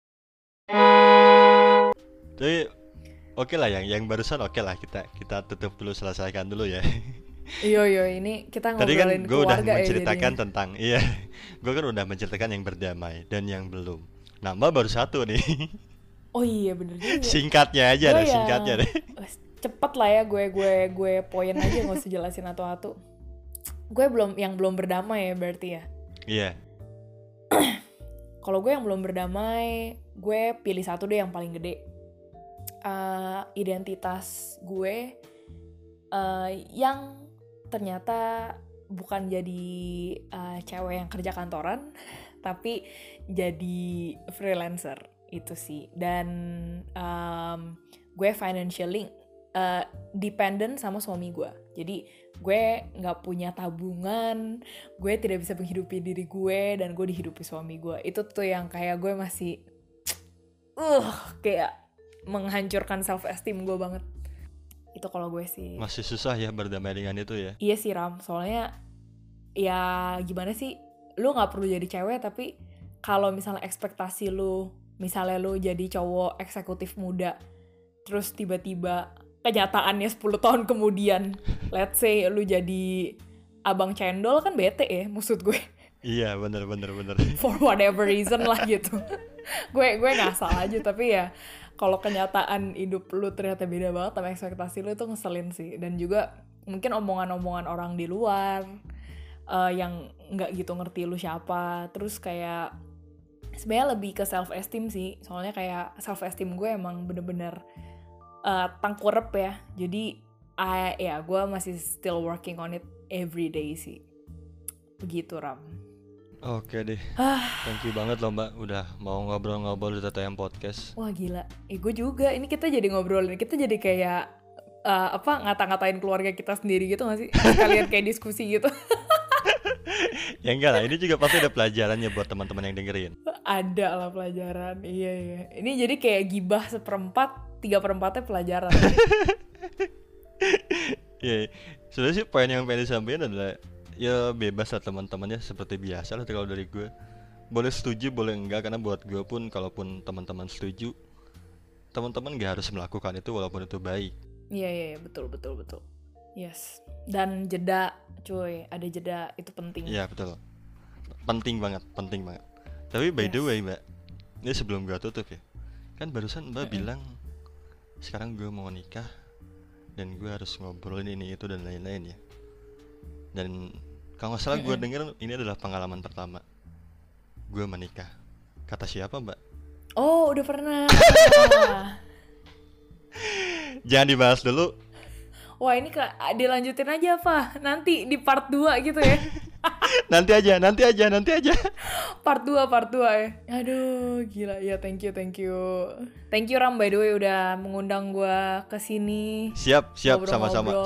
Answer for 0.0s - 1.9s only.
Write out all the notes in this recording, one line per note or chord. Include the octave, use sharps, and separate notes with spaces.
G#3 B4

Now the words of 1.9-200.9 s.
Tapi oke lah yang yang barusan oke lah kita kita tutup dulu selesaikan dulu ya. iyo iyo ini kita Tadi kan ngobrolin gue udah ya menceritakan jadinya. tentang iya, gue kan udah menceritakan yang berdamai dan yang belum. Nah mbak baru satu nih. oh iya bener juga singkatnya aja deh, yang- singkatnya deh. Eh, cepet lah ya gue gue gue poin aja nggak usah jelasin atau-atau gue belum yang belum berdamai ya berarti ya Iya. Kalau gue yang belum berdamai, gue pilih satu deh yang paling gede. Eh, identitas gue eh, yang ternyata bukan jadi eh, cewek yang kerja kantoran, tapi jadi freelancer itu sih. Dan em, gue financially eh, dependent sama suami gue. Jadi gue nggak punya tabungan, gue tidak bisa menghidupi diri gue dan gue dihidupi suami gue itu tuh yang kayak gue masih uh kayak menghancurkan self esteem gue banget. Itu kalau gue sih. Masih susah ya berdamai dengan itu ya. iya sih ram. Soalnya ya gimana sih lu nggak perlu jadi cewek tapi kalau misalnya ekspektasi lu misalnya lu jadi cowok eksekutif muda terus tiba-tiba kenyataannya 10 tahun kemudian let's say lu jadi abang cendol kan bete ya maksud gue. Iya bener bener bener. for whatever reason lah gitu. Gue gue ngasal aja tapi ya kalau kenyataan hidup lu ternyata beda banget sama ekspektasi lu itu ngeselin sih. Dan juga mungkin omongan-omongan orang di luar eh, yang nggak gitu ngerti lu siapa. Terus kayak sebenarnya lebih ke self esteem sih. Soalnya kayak self esteem gue emang bener-bener eh, tangkurep ya. Jadi ah, ya gue masih still working on it every day sih. Begitu ram Oke deh. Ah. Thank you banget loh mbak udah mau ngobrol-ngobrol di TTM Podcast. Wah gila, eh gue juga. Ini kita jadi ngobrolin, kita jadi kayak eh, apa ngata-ngatain keluarga kita sendiri gitu gak sih? Kalian kayak diskusi gitu. ya enggak lah, ini juga pasti ada pelajarannya buat teman-teman yang dengerin. Ada lah pelajaran. Iya iya. Ini jadi kayak gibah seperempat, tiga perempatnya pelajaran. Iya, sebenarnya sih poin yang pengen disampaikan adalah ya bebas lah teman-temannya seperti biasa lah kalau dari gue. Boleh setuju, boleh enggak karena buat gue pun kalaupun teman-teman setuju, teman-teman gak harus melakukan itu walaupun itu baik. Iya iya iya, betul betul betul. Yes. Dan jeda, cuy. Ada jeda itu penting. Iya betul. Penting banget, penting banget. Tapi by the Yes. way mbak, ini sebelum gue tutup ya, kan barusan mbak bilang sekarang gue mau nikah dan gue harus ngobrolin ini itu dan lain-lain ya. Dan kalau nggak salah gue denger ini adalah pengalaman pertama gue menikah. Kata siapa mbak? Oh udah pernah. Jangan dibahas dulu. Wah ini kak dilanjutin aja apa? Nanti di part 2 gitu ya. nanti aja, nanti aja, nanti aja. part 2 part 2 ya. Aduh, gila. Ya, thank you, thank you. Thank you Ram by the way udah mengundang gua ke sini. Siap, siap, sama-sama,